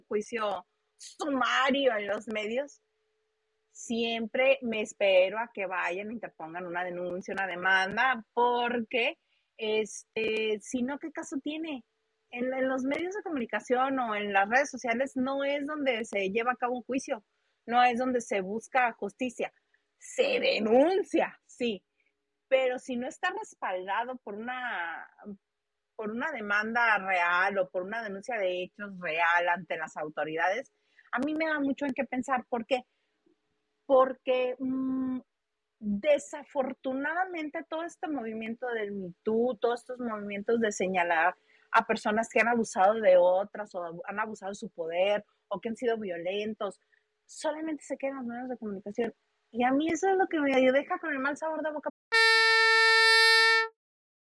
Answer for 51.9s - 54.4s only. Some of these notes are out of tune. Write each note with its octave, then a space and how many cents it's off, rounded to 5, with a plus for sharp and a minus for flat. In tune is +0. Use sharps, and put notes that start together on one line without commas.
A4 +35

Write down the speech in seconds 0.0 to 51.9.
juicio sumario en los medios, siempre me espero a que vayan interpongan una denuncia, una demanda, porque este, si no, ¿qué caso tiene? En, en los medios de comunicación o en las redes sociales no es donde se lleva a cabo un juicio, no es donde se busca justicia. Se denuncia, sí, pero si no está respaldado por una, por una demanda real o por una denuncia de hechos real ante las autoridades, a mí me da mucho en qué pensar. ¿Por qué? Porque mm, desafortunadamente todo este movimiento del Me Too, todos estos movimientos de señalar a personas que han abusado de otras o han abusado de su poder o que han sido violentos, solamente se quedan los medios de comunicación. Y a mí eso es lo que me deja con el mal sabor de boca